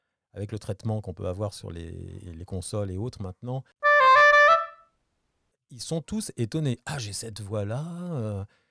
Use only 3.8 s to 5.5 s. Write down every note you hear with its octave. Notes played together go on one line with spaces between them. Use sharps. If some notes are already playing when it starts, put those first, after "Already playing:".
D5
C5
D5
D5
E5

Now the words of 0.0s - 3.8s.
avec le traitement qu'on peut avoir sur les, consoles et autres maintenant,